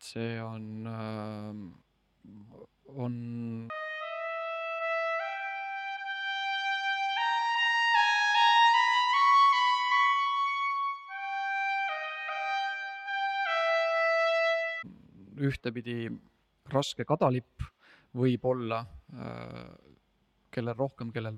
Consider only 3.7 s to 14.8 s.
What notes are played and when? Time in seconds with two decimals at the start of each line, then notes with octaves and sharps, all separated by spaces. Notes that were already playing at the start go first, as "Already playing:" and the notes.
Already playing: D#5
4.02 E5
4.81 E5
5.20 G5
5.98 G5
7.17 A#5
7.56 A#5
7.95 G#5
8.35 A#5
8.74 B5
9.13 C#6
9.53 B5
9.92 C#6
11.11 G5
11.89 D#5
12.29 G5
13.07 G5
13.46 E5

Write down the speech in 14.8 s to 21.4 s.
ühtepidi raske kadalipp võib-olla, äh, kellel rohkem, kellel